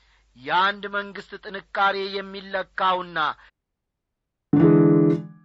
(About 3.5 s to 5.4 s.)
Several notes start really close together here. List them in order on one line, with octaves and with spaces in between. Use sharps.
D3 D4 E3 G#3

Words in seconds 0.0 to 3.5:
የአንድ መንግሥት ጥንካሬ የሚለካውና